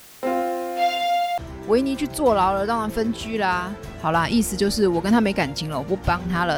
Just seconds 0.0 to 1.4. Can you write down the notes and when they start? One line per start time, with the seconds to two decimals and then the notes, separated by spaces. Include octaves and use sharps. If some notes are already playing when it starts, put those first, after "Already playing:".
0.23 C4 F4
0.78 F5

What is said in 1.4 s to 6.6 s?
维尼去坐牢了，当然分居啦。好啦，意思就是我跟他没感情了，我不帮他了。